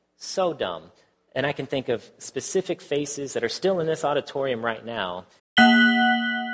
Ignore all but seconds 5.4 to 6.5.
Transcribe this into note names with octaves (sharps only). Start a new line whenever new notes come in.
A#3 F#5 F#6 B6 F#7 G7